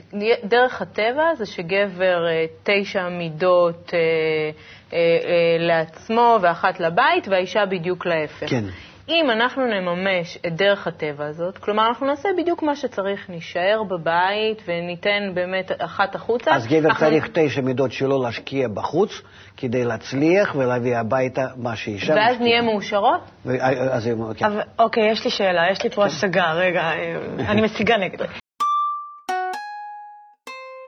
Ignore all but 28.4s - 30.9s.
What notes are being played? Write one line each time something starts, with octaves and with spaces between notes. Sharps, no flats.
D6
F#4
G#5
C5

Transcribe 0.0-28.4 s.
דרך הטבע זה שגבר אה, תשע מידות אה, אה, אה, לעצמו ואחת לבית, והאישה בדיוק להפך. כן. אם אנחנו נממש את דרך הטבע הזאת, כלומר אנחנו נעשה בדיוק מה שצריך, נישאר בבית וניתן באמת אחת החוצה. אז גבר אנחנו- צריך תשע מידות שלו להשקיע בחוץ כדי להצליח ולהביא הביתה מה שאישה ואז משקיעה. נהיה מאושרות? ו- אז היא- כן. אבל, אוקיי, יש לי שאלה, יש לי פה השגה, רגע, אה, אני משיגה נגד.